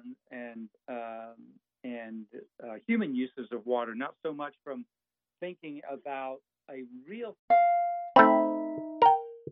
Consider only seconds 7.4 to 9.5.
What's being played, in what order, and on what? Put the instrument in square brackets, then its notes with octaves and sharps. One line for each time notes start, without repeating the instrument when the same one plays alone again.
[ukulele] F5
[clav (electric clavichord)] A3 C4 [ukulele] D#4 E5 B5
[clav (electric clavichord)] A#4 G5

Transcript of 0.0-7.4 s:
and and um, and uh, human uses of water. Not so much from thinking about a real